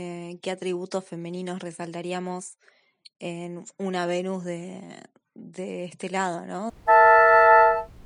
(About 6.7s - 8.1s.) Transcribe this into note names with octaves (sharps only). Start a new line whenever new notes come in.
A#4 E5 A5